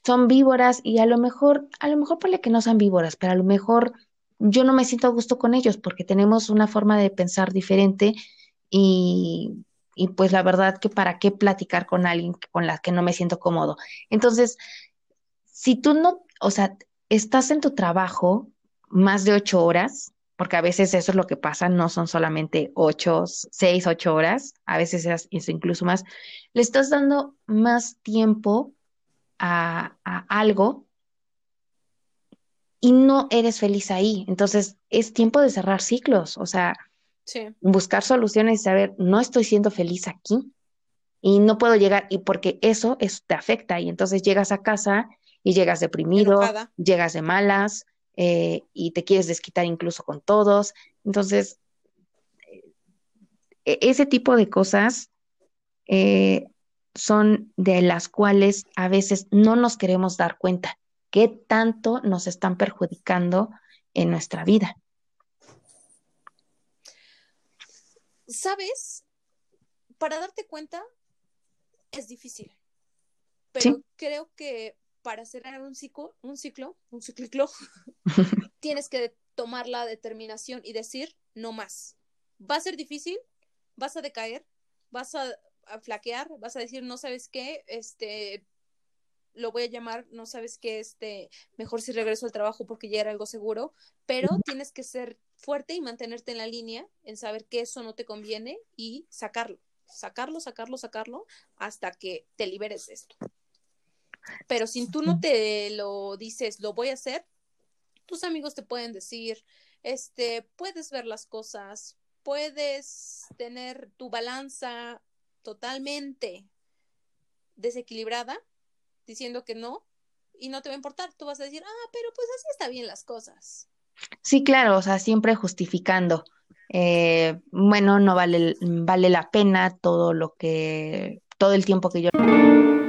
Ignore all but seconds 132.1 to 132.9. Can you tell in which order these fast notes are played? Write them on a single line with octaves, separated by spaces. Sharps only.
D#4 A#3 G#4 A4 D4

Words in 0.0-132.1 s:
Son víboras y a lo mejor, a lo mejor ponle que no sean víboras, pero a lo mejor yo no me siento a gusto con ellos porque tenemos una forma de pensar diferente y, y pues la verdad que para qué platicar con alguien con la que no me siento cómodo. Entonces, si tú no, o sea, estás en tu trabajo más de ocho horas, porque a veces eso es lo que pasa, no son solamente ocho, seis, ocho horas, a veces es, incluso más, le estás dando más tiempo a, algo y no eres feliz ahí. Entonces, es tiempo de cerrar ciclos, o sea, buscar soluciones y saber, no estoy siendo feliz aquí y no puedo llegar, y porque eso, eso te afecta, y entonces llegas a casa y llegas deprimido, llegas de malas eh, y te quieres desquitar incluso con todos. Entonces, e-, ese tipo de cosas eh, son de las cuales a veces no nos queremos dar cuenta qué tanto nos están perjudicando en nuestra vida. ¿Sabes? Para darte cuenta es difícil, pero creo que para cerrar un ciclo, un ciclo, un ciclo, tienes que tomar la determinación y decir no más. Va a ser difícil, vas a decaer, vas a, flaquear, vas a decir no sabes qué, este, lo voy a llamar, no sabes qué, este, mejor si regreso al trabajo porque ya era algo seguro, pero tienes que ser fuerte y mantenerte en la línea, en saber que eso no te conviene y sacarlo, sacarlo, sacarlo, sacarlo, hasta que te liberes de esto. Pero si tú no te lo dices, lo voy a hacer, tus amigos te pueden decir, este, puedes ver las cosas, puedes tener tu balanza totalmente desequilibrada, diciendo que no, y no te va a importar, tú vas a decir, ah, pero pues así está bien las cosas. Sí, claro, o sea, siempre justificando. Eh, bueno, no vale, vale la pena todo lo que, todo el tiempo que yo